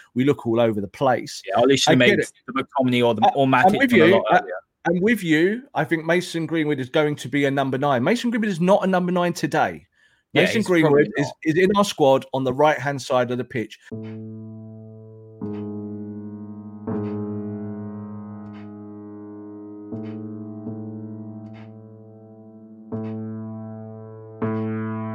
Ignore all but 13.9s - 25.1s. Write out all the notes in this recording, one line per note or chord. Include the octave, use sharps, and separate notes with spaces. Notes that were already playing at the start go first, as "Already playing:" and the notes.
A2
G#2
A2
G#2
A2
A2
A2
A2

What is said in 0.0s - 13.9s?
We look all over the place. Yeah, should I have made the McTominay or the or I'm Matic with you. lot uh, earlier. I'm with you. I think Mason Greenwood is going to be a number nine. Mason Greenwood is not a number nine today. Mason Greenwood is, is in our squad on the right hand side of the pitch.